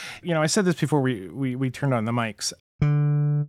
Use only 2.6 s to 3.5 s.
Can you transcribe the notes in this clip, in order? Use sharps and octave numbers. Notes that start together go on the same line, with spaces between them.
D3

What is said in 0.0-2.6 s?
you know, I said this before we, we, we turned on the mics.